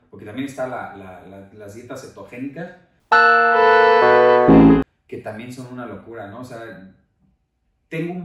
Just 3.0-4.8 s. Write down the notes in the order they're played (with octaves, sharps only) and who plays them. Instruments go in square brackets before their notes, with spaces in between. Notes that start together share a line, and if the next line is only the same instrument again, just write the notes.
[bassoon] A#3 [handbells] A5 E6 F#6
[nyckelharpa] A4 B4
[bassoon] B2
[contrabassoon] A1 [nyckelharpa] C4 G#4